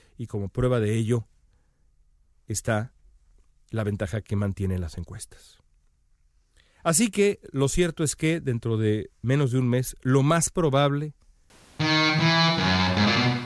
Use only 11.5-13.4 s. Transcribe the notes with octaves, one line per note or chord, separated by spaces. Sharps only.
D#3
E3
F#2
G#2
A#2
B2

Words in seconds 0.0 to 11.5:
y como prueba de ello está la ventaja que mantiene las encuestas. Así que lo cierto es que dentro de menos de un mes, lo más probable,